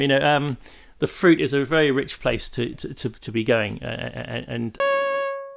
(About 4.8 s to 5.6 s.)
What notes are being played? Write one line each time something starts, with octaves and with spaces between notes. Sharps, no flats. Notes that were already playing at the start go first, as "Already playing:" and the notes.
Already playing: C#5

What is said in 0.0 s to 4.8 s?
You know, um, the fruit is a very rich place to to, to, to be going, uh, and